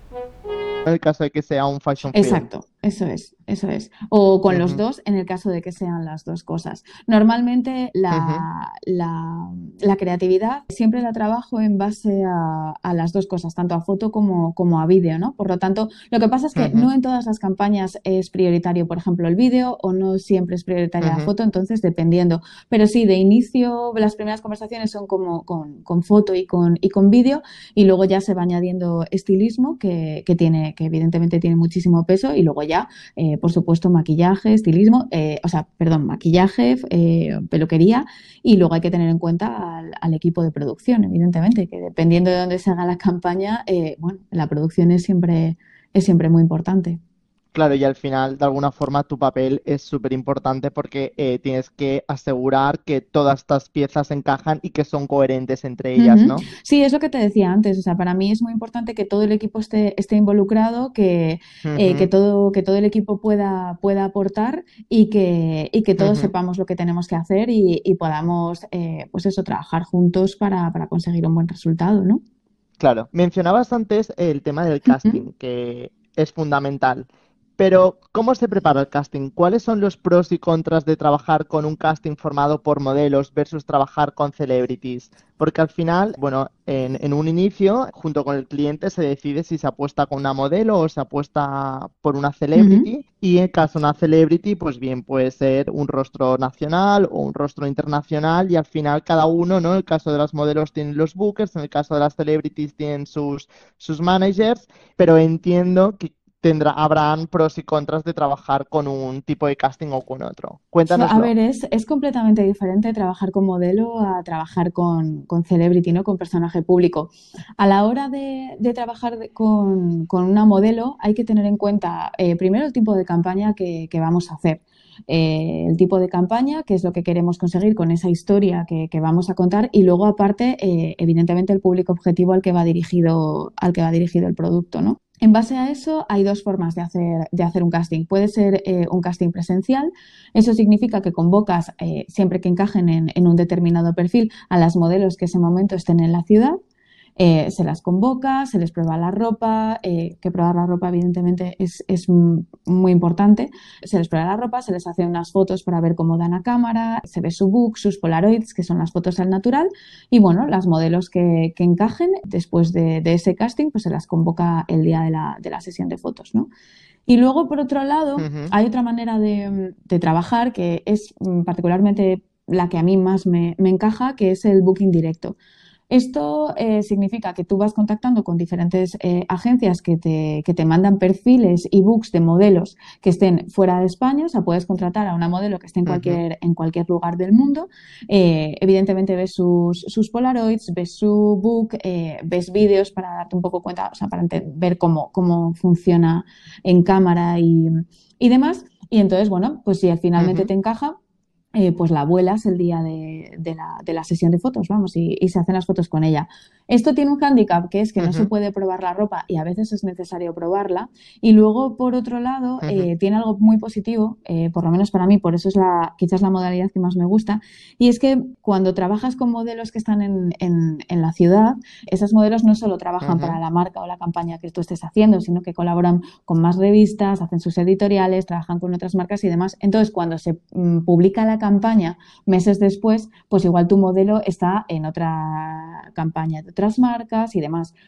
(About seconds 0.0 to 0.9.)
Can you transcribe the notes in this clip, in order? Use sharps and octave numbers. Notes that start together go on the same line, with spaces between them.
B3
B2 F#3 G#4